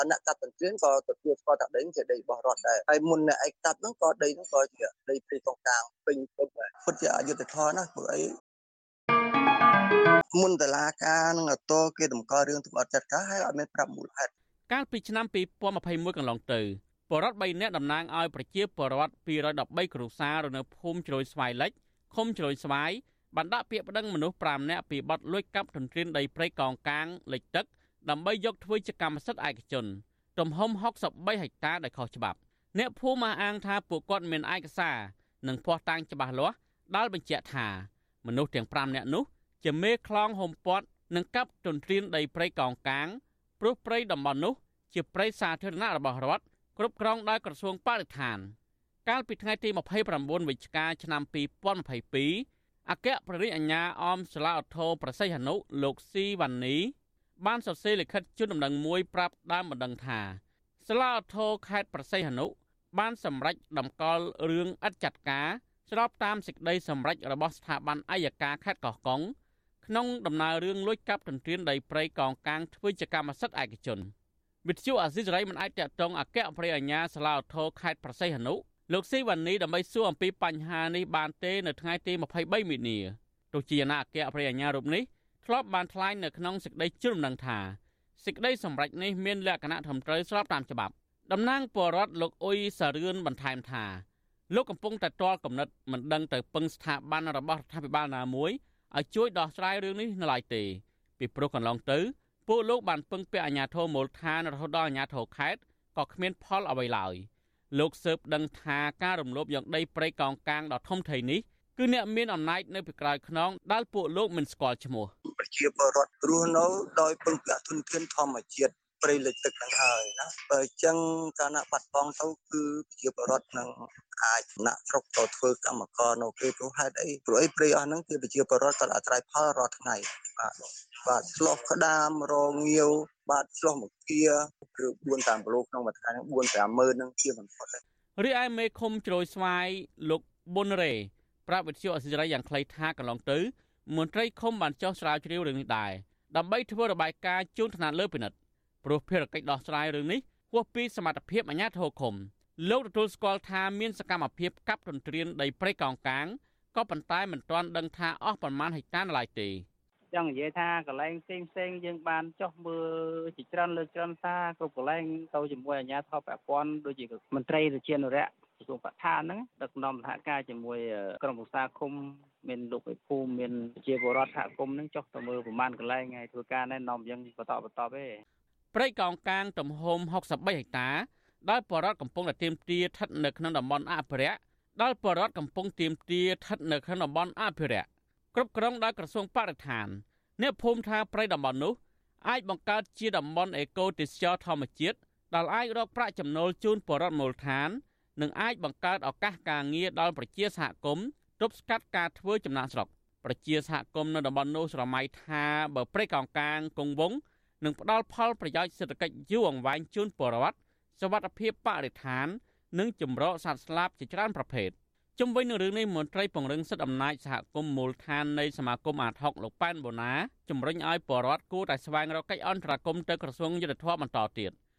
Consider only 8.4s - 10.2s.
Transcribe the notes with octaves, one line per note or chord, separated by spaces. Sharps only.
A#3
C#4
G#5
A#3
G3
G#4
E3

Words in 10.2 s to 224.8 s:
មុនតឡាការនឹងអតគេតម្កល់រឿងទាំងអត់ចាត់ការហើយអត់មានប្រាប់មូលហេតុកាលពីឆ្នាំ 2021កន្លងទៅ បរដ្ឋ3នាក់តំណាងឲ្យប្រជាពលរដ្ឋ 213គ្រួសារនៅភូមិជ្រោយស្វាយលិច ឃុំជ្រោយស្វាយ បានដាក់ពាក្យប្តឹងមនុស្ស5នាក់ពីបទលួចកាប់ទន្ទ្រានដីព្រៃកោងកាងលិចទឹក ដើម្បីយកធ្វើជាកម្មសិទ្ធិឯកជនទំហំ 63ហិកតាដោយខុសច្បាប់ អ្នកភូមិអះអាងថាពួកគាត់មានឯកសារនិងភ័ស្តុតាងច្បាស់លាស់ដែលបញ្ជាក់ថា មនុស្សទាំង5នាក់នោះ ជាមេខ្លងហុំព័ទ្ធនិងកាប់ទន្ទ្រានដីព្រៃកោងកាងព្រោះព្រៃតំបន់នោះជាព្រៃសាធារណៈរបស់រដ្ឋគ្រប់គ្រងដោយក្រសួងបរិស្ថានកាលពីថ្ងៃទី 29វិច្ឆិកាឆ្នាំ 2022អគ្គប្រធានអាជ្ញាអមសាឡាអូថូប្រសិទ្ធហនុលោកស៊ីវ៉ានី បានសរសេរលិខិតជូនដំណឹងមួយប្រាប់ដើមបណ្ដឹងថាសាឡាអូថូខេត្តប្រសិទ្ធហនុបានសម្រេចដំកល់រឿងឥតចាត់ការស្របតាមសេចក្តីសម្រេចរបស់ស្ថាប័នអัยការខេត្តកោះកុងក្នុងដំណើររឿងលួចកាប់ទន្ទ្រានដីព្រៃកោងកាងធ្វើជាកម្មសិទ្ធិឯកជនវិទ្យុអាស៊ីសេរីមិនអាចតាក់ទងអគ្គប្រធានអាជ្ញាសាឡាអូថូខេត្តប្រសិទ្ធហនុលោកស៊ីវ៉ានីដើម្បីសួរអំពីបញ្ហានេះបានទេនៅថ្ងៃទី 23មីនា ទោះជាណាអគ្គប្រធានអាជ្ញារូបនេះធ្លាប់បានថ្លែងនៅក្នុងសេចក្តីជូនដំណឹងថាសេចក្តីសម្រេចនេះមានលក្ខណៈត្រឹមត្រូវស្របតាមច្បាប់តំណាងពលរដ្ឋលោកអ៊ុយសារឿនបន្ថែមថាលោកកំពុងតែទាល់គំនិតមិនដឹងទៅពឹងស្ថាប័នរបស់រដ្ឋាភិបាលណាមួយឲ្យជួយដោះស្រាយរឿងនេះនៅឡើយទេពីព្រោះកន្លងទៅពួកលោកបានពឹងពាក់អាជ្ញាធរមូលដ្ឋានរហូតដល់អាជ្ញាធរខេត្តក៏គ្មានផលអ្វីឡើយលោកស៊ើបដឹងថាការរំលោភយ៉ាងដីព្រៃកោងកាងដ៏ធំធេងនេះគឺអ្នកមានអំណាចនៅពីក្រោយខ្នងដែលពួកលោកមិនស្គាល់ឈ្មោះប្រជាពលរដ្ឋរស់នៅដោយពឹងពាក់ធនធានធម្មជាតិព្រៃលិចទឹកហ្នឹងហើយណាបើអញ្ចឹងកាលណាបាត់បង់ទៅគឺប្រជាពលរដ្ឋនឹងអាចចំណាក់ស្រុកទៅធ្វើកម្មករនៅគេព្រោះហេតុអីព្រោះអីព្រៃអស់ហ្នឹងគឺប្រជាពលរដ្ឋគាត់អាស្រ័យផលរាល់ថ្ងៃបាទបាទឆ្លោះក្តាមរងាវ បាទឆ្លោះមកគៀឬ4តាមគីឡូក្នុងមួយថ្ងៃហ្នឹង4 5ម៉ឺនហ្នឹងជាបំផុត រីឯមេឃុំជ្រោយស្វាយលោកប៊ុនរ៉េប្រាប់វិទ្យុអសិរ័យយ៉ាងខ្លីថាកន្លងទៅមន្ត្រីឃុំបានចោះស្រាវជ្រាវរឿងនេះដែរដើម្បីធ្វើរបាយការណ៍ជូនថ្នាក់លើពិនិត្យព្រោះភារកិច្ចដោះស្រាយរឿងនេះហួសពីសមត្ថភាពអាជ្ញាធរឃុំលោកទទួលស្គាល់ថាមានសកម្មភាពកាប់ទន្ទ្រានដីព្រៃកោងកាងក៏ប៉ុន្តែមិនទាន់ដឹងថាអស់ប្រមាណហិកតានៅឡើយទេចង់និយាយថាកន្លែងផ្សេងផ្សេងយើងបានចុះមើលជាច្រើនលើកច្រើនសារគ្រប់កន្លែងទៅជាមួយអាជ្ញាធរពាក់ព័ន្ធដូចជាមន្ត្រីរាជានុរៈក្រសួងបរិស្ថានហ្នឹងដឹកនាំសហការជាមួយក្រុមប្រឹក្សាឃុំមានលោកឯភូមិមានជាពលរដ្ឋសហគមន៍ហ្នឹងចុះទៅមើលប្រមាណកន្លែងហើយធ្វើការណែនាំយើងបន្តបន្តទេ ព្រៃកោងកាងទំហំ63ហិ កតាដែលបរដ្ឋកំពុងតែទៀមទាស្ថិតនៅក្នុងតំបន់អភិរក្សដែលបរដ្ឋកំពុងទៀមទាស្ថិតនៅក្នុងតំបន់អភិរក្សគ្រប់គ្រងដោយក្រសួងបរិស្ថានអ្នកភូមិថាព្រៃតំបន់នោះអាចបង្កើតជាតំបន់អេកូទេសចរធម្មជាតិដែលអាចរកប្រាក់ចំណូលជូនបរដ្ឋមូលដ្ឋាននិងអាចបង្កើតឱកាសការងារដល់ប្រជាសហគមន៍ទប់ស្កាត់ការធ្វើចំណាកស្រុកប្រជាសហគមន៍នៅតំបន់នោះស្រមៃថាបើព្រៃកោងកាងគង់វង្សនិងផ្ដល់ផលប្រយោជន៍សេដ្ឋកិច្ចយូរអង្វែងជូនប្រជាពលរដ្ឋសុវត្ថិភាពបរិស្ថាននិងចម្រោកសត្វស្លាបជាច្រើនប្រភេទ ជុំវិញនឹងរឿងនេះមន្ត្រីពង្រឹងសិទ្ធិអំណាចសហគមន៍មូលដ្ឋាននៃសមាគមអាត60លោកប៉ែនបូណា ជំរុញឲ្យប្រជាពលរដ្ឋគួរតែស្វែងរកកិច្ចអន្តរាគមន៍ទៅក្រសួងយុទ្ធភ័ពបន្តទៀត